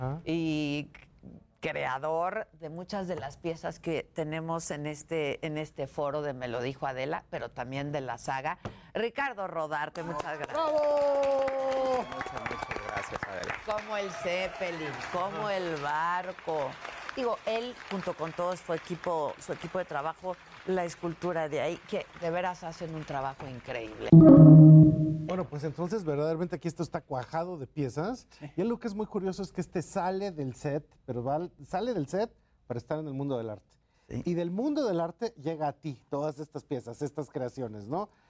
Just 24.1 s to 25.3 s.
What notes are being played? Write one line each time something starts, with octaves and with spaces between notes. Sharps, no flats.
E3
D#4
C#4
D#3